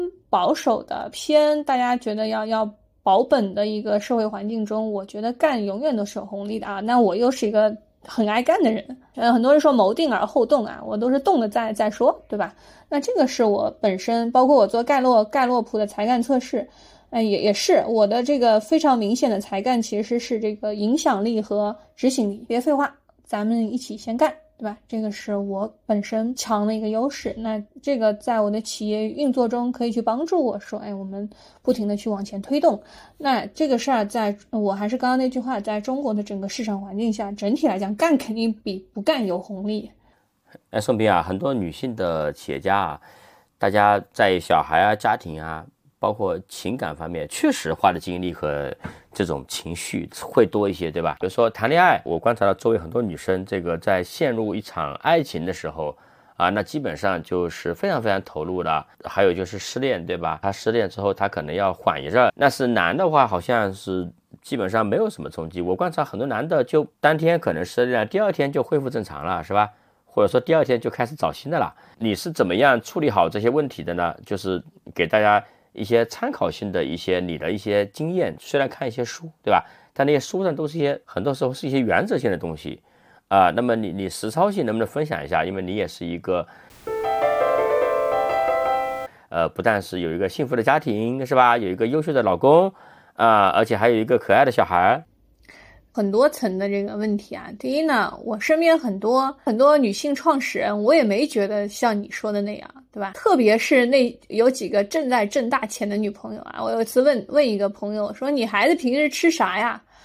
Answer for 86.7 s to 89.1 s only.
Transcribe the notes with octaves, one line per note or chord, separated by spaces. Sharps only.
A4
E5 G5
D5 F5
C5 E5
A4 C5
B4 D5
C5 E5
E5 G5
E5 G5
C5 E5
E5 G5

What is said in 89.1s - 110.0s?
呃，不但是有一个幸福的家庭，是吧？有一个优秀的老公啊，而且还有一个可爱的小孩。很多层的这个问题啊，第一呢，我身边很多很多女性创始人，我也没觉得像你说的那样，对吧？特别是那有几个正在挣大钱的女朋友啊，我有一次问问一个朋友说：“你孩子平时吃啥呀？”